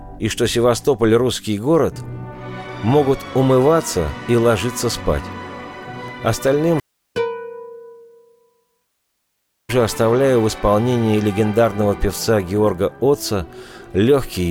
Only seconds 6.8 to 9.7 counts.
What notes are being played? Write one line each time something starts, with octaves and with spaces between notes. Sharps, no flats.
A#4 B4